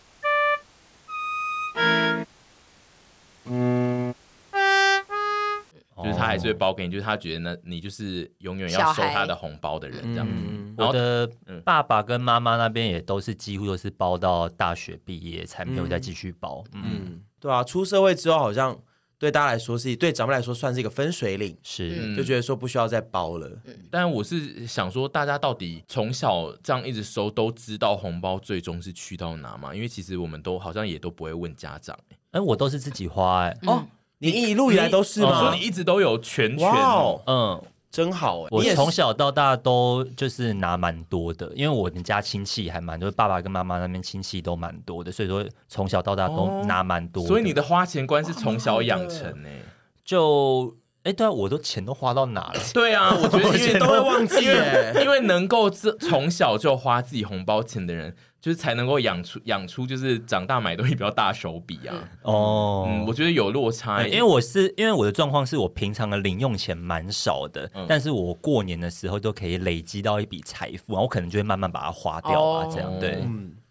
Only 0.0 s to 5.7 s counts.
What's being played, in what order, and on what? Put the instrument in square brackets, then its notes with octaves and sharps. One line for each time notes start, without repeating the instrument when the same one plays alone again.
[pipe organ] D5
[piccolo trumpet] D#6
[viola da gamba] E3 A3 C#4 [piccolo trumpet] E4 [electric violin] A#4 G#6 [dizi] F6
[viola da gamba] B2
[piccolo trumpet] G4
G#4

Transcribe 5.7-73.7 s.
就是他还是会包给你，就是他觉得呢，你就是永远要收他的红包的人这样子。我的爸爸跟妈妈那边也都是几乎都是包到大学毕业才没有再继续包。嗯，对啊，出社会之后好像。对大家来说是，对长辈来说算是一个分水岭，是，就觉得说不需要再包了。嗯、但我是想说，大家到底从小这样一直收，都知道红包最终是去到哪嘛？因为其实我们都好像也都不会问家长。哎，我都是自己花哎。哦，你一路以来都是吗？我说你一直都有全权。Wow, 嗯。真好哎！我从小到大都就是拿蛮多的，因为我们家亲戚还蛮多，爸爸跟妈妈那边亲戚都蛮多的，所以说从小到大都拿蛮多。所以你的花钱观是从小养成呢？就哎，对啊，我都钱都花到哪了？对啊，我觉得因为都会忘记耶，因为能够自从小就花自己红包钱的人。就是才能够养出养出，就是长大买东西比较大手笔啊。哦，嗯，我觉得有落差，因为我是因为我的状况是我平常的零用钱蛮少的，但是我过年的时候都可以累积到一笔财富，然后我可能就会慢慢把它花掉啊，这样对，嗯，